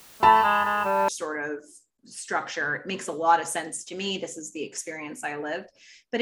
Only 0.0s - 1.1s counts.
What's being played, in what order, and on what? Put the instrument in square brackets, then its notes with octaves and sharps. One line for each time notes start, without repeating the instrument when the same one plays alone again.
[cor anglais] A3 [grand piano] A5 B5
[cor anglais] G#3
G#3
G3